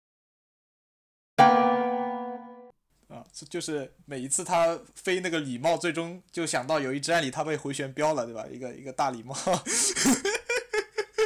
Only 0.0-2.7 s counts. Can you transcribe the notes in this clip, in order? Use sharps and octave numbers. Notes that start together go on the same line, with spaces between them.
A#3 B3 G5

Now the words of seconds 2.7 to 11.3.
啊，就是每一次他飞那个礼帽，最终就想到有一只案里他被回旋镖了，对吧？一个一个大礼帽。啊，